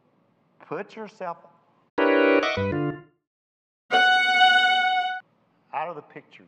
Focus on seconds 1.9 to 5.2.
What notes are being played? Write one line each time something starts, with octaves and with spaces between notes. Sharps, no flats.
D4 E4 G4 A#4 B4 C#5
D#5 E5 F#5 C#6 D6
G2 B4
D3 F4
F#5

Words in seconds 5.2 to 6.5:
out of the picture.